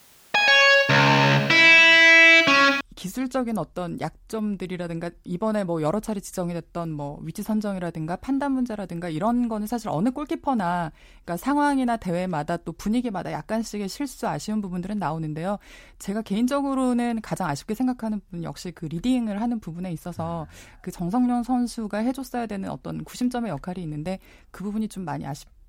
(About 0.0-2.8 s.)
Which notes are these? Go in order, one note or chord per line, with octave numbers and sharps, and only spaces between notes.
G#5
C#5
C#2
E4
C#4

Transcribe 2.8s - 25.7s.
기술적인 어떤 약점들이라든가 이번에 뭐 여러 차례 지정이 됐던 뭐 위치 선정이라든가 판단 문제라든가 이런 거는 사실 어느 골키퍼나 그러니까 상황이나 대회마다 또 분위기마다 약간씩의 실수 아쉬운 부분들은 나오는데요. 제가 개인적으로는 가장 아쉽게 생각하는 부분 역시 그 leading을 하는 부분에 있어서 그 정성룡 선수가 해줬어야 되는 어떤 구심점의 역할이 있는데 그 부분이 좀 많이 아쉽